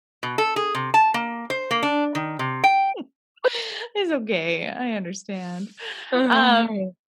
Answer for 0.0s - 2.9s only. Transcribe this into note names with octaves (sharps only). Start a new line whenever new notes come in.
B2
A4
G#4
C3
A5
A#3
C5
A#3
D4
D#3
C3
G5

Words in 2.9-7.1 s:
it's okay. I understand. Um, um,